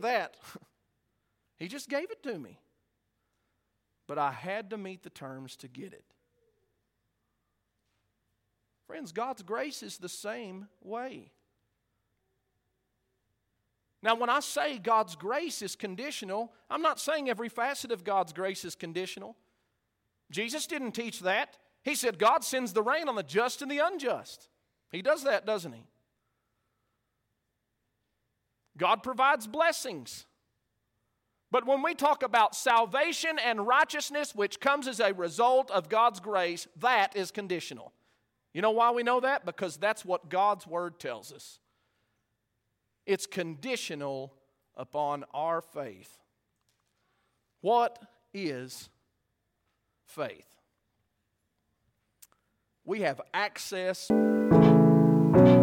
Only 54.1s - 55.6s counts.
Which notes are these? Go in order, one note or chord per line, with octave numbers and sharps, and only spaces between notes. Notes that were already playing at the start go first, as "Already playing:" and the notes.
Already playing: A3 D4 G4 B4
C#3 E3 A3
B2 F#3 C#4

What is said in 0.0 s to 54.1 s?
that. He just gave it to me. But I had to meet the terms to get it. Friends, God's grace is the same way. Now, when I say God's grace is conditional, I'm not saying every facet of God's grace is conditional. Jesus didn't teach that. He said God sends the rain on the just and the unjust. He does that, doesn't he? God provides blessings. But when we talk about salvation and righteousness, which comes as a result of God's grace, that is conditional. You know why we know that? Because that's what God's Word tells us. It's conditional upon our faith. What is faith? We have access